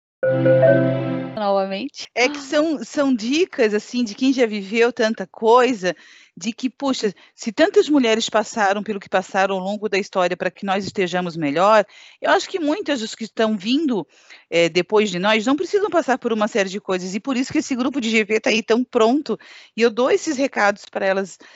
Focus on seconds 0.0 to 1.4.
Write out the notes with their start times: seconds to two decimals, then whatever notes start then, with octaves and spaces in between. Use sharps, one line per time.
0.23 C3 F3 C4 E4 C5
0.45 C5
0.62 E5
0.67 C#5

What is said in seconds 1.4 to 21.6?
novamente. É que são, são dicas, assim, de quem já viveu tanta coisa, de que, puxa, se tantas mulheres passaram pelo que passaram ao longo da história para que nós estejamos melhor, eu acho que muitas dos que estão vindo é, depois de nós não precisam passar por uma série de coisas, e por isso que esse grupo de GV está aí tão pronto, e eu dou esses recados para elas.